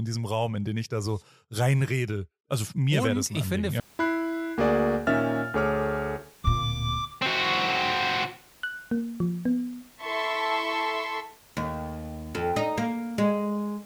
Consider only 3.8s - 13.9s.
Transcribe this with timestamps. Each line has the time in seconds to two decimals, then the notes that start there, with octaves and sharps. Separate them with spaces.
3.99 E4 B5 F#6 C7
4.57 D2 A#3 F#4 G#4 D5
5.07 A#2 D#3 C#4 E5 F6 A6
5.54 D2 A3 G#4 C#5 D6 F6
6.44 D1 A#2 D6
7.22 C4 F#4
8.63 F#6
8.91 A#3
9.20 F3
9.45 B3
10.01 E4 A4 E5 A5 C6 C#6
11.57 D#2
12.35 F2
12.56 D#4
12.78 A#3
13.18 G#3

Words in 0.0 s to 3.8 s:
in diesem Raum, in den ich da so reinrede. Also mir wäre das ein ich finde, Anliegen, ja.